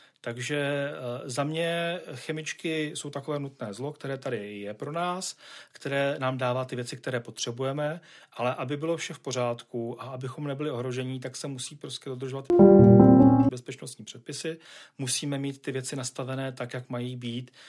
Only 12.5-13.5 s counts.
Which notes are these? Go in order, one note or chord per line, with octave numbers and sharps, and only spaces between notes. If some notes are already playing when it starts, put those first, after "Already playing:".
Already playing: F4
G3
A#2
C4
C#4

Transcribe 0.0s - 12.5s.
Takže eh, za mě chemičky jsou takové nutné zlo, které tady je pro nás, které nám dává ty věci, které potřebujeme, ale aby bylo vše v pořádku a abychom nebyli ohrožení, tak se musí prostě dodržovat